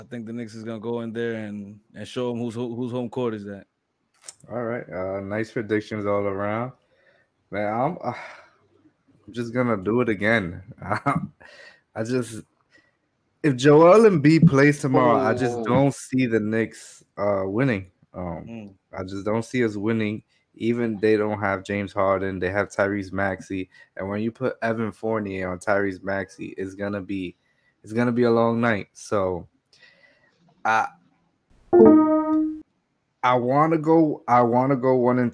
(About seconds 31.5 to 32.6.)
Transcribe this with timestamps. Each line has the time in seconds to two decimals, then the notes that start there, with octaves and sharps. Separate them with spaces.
31.73 F4
31.79 A3
31.85 D#4